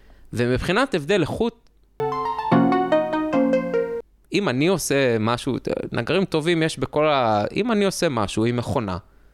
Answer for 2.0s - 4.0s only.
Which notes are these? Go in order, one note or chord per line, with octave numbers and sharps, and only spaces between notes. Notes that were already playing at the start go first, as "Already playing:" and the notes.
Already playing: C#3 C4 A4 F#5 A5
C6
A#5
A5
C3 F3 A#3 C#4 F4 F#4 F#5
F#4 F#5
D#4 D#5
D#4 D#5
F3 A#3 C#4 C5
C5
A#4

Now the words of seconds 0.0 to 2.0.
ומבחינת הבדל איכות,